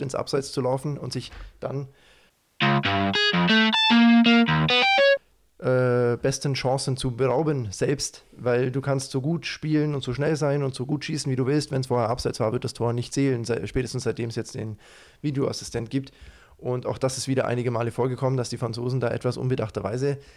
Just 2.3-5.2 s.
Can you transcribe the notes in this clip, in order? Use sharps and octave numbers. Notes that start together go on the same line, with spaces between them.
C#2
G2
G#4
F2
A3
A5
A#3
A#3
D#2
B3
G5
C#5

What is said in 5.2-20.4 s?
äh, besten Chancen zu berauben selbst, weil du kannst so gut spielen und so schnell sein und so gut schießen, wie du willst. Wenn es vorher Abseits war, wird das Tor nicht zählen, spätestens seitdem es jetzt den Videoassistent gibt. Und auch das ist wieder einige Male vorgekommen, dass die Franzosen da etwas unbedachterweise